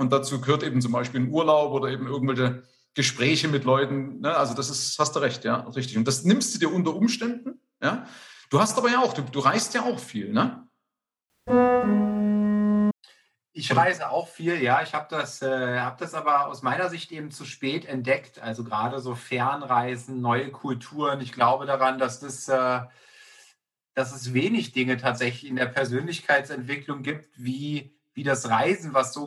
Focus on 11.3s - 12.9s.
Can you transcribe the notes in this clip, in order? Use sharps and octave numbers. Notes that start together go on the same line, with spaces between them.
B3
G#3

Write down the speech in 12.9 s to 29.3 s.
Ich reise auch viel, ja. Ich habe das, äh, hab das aber aus meiner Sicht eben zu spät entdeckt. Also gerade so Fernreisen, neue Kulturen. Ich glaube daran, dass das, äh, dass es wenig Dinge tatsächlich in der Persönlichkeitsentwicklung gibt, wie, wie das Reisen, was so